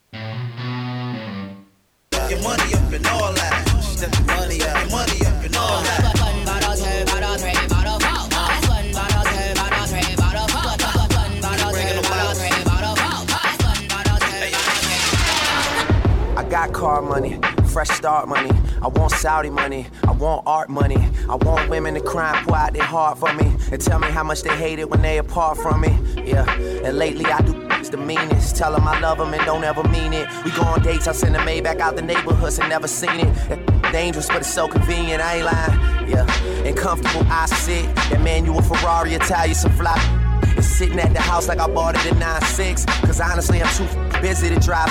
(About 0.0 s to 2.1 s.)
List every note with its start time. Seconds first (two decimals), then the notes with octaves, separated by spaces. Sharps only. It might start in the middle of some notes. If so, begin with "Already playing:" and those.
0.13 A2
0.33 B2
0.44 A#2
0.57 B2
1.13 A2
1.26 G2